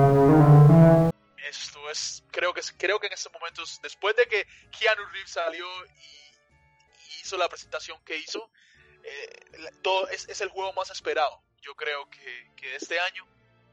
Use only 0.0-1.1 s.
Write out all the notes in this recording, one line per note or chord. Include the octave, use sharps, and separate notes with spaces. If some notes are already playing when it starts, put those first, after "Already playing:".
Already playing: C#3
D#3
D3
E3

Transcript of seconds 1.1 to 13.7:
esto es creo que creo que en estos momentos después de que Keanu Reeves salió y, hizo la presentación que hizo eh, todo es, es el juego más esperado yo creo que, que este año,